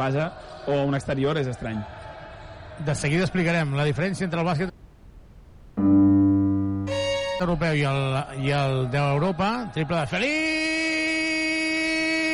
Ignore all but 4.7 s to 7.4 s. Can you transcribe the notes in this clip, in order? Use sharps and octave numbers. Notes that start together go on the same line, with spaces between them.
G2
C#5 A#5